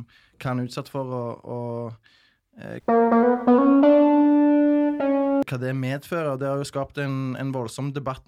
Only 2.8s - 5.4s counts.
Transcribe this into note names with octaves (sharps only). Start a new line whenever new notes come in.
A#3
A#3
B3
B3
C#4
D4
C#4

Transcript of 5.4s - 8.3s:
hva det medfører. Det har jo skapt en, en voldsom debatt